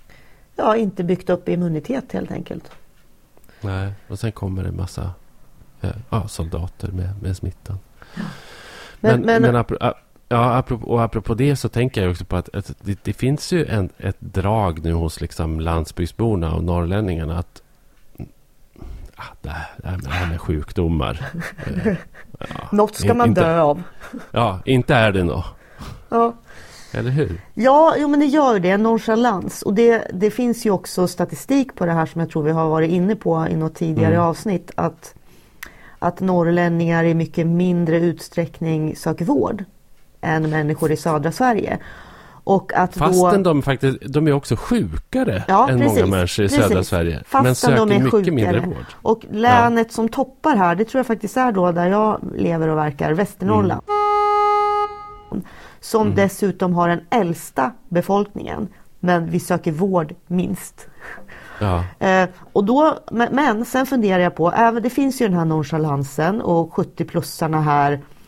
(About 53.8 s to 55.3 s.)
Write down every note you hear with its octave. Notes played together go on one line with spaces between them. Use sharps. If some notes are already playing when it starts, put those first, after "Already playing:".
G#4